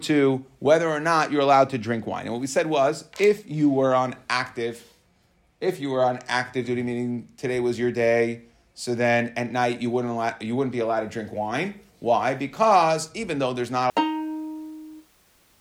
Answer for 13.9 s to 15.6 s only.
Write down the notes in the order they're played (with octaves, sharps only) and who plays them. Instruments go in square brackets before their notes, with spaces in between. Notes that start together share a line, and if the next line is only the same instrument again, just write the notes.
[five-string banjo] D#4 A#5